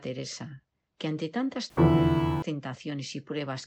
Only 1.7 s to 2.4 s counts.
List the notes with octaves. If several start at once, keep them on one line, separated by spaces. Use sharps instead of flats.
F1 E2 D3 F3 E4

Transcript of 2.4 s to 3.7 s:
tentaciones y pruebas